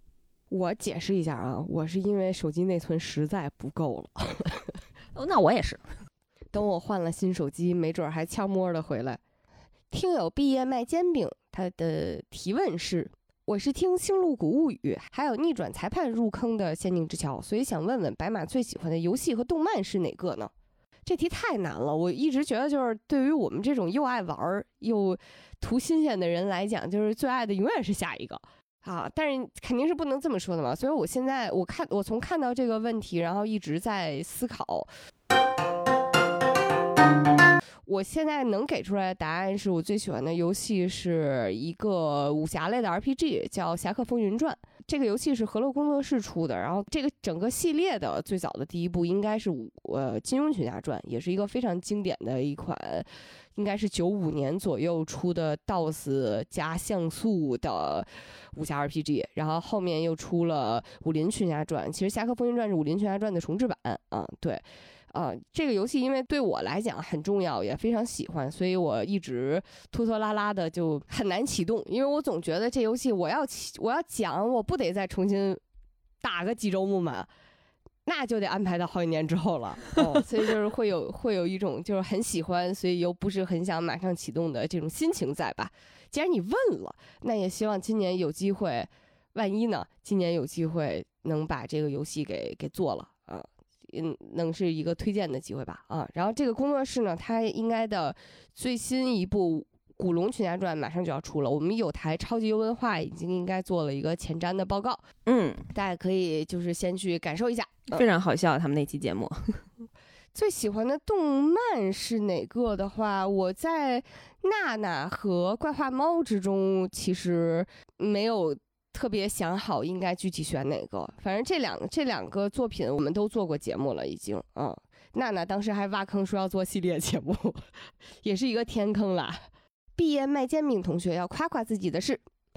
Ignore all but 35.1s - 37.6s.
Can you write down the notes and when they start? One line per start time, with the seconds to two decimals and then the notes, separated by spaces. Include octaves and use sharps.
35.30 C4 G5
35.58 F3
35.86 C4
36.13 F3 F5
36.41 C4
36.55 G4
36.70 F3
36.97 D3 D#4
37.25 D3
37.38 F4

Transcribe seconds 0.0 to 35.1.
我解释一下啊，我是因为手机内存实在不够了。哦，那我也是。等我换了新手机，没准还悄摸的回来。听友毕业卖煎饼，他的提问是：我是听《星露谷物语》还有《逆转裁判》入坑的仙境之桥，所以想问问白马最喜欢的游戏和动漫是哪个呢？这题太难了，我一直觉得就是对于我们这种又爱玩又图新鲜的人来讲，就是最爱的永远是下一个。啊，但是肯定是不能这么说的嘛，所以我现在我看我从看到这个问题，然后一直在思考，